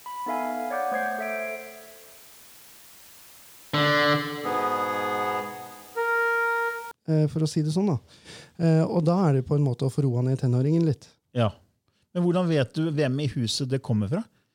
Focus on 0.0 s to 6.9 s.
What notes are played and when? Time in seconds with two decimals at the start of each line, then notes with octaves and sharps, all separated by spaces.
0.06 B5
0.26 B3 D#4 A4 E5 F5 G#5
0.71 C#5 D5 F#5 D6 G6
0.91 A3 C5 G#6 C7
1.18 A4 E5 D7
3.74 D3
4.44 G#2 B2 B3 G#4
5.96 A#4